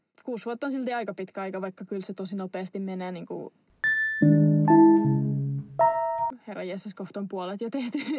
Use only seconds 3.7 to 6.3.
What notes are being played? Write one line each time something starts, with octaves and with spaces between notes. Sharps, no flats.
A6
D#3 G#3 D4
E4 A5
C#3
E5 A#5